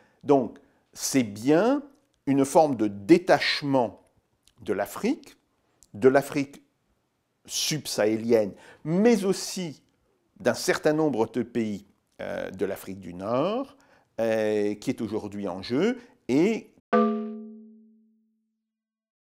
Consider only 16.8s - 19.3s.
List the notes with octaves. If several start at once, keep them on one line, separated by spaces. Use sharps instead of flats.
A3 G#4 B4 D6